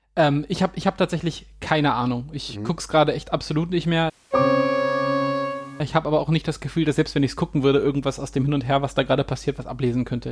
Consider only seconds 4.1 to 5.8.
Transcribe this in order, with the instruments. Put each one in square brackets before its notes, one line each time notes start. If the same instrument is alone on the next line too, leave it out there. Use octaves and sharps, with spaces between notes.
[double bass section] C#3 [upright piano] C4 D6 [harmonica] C#5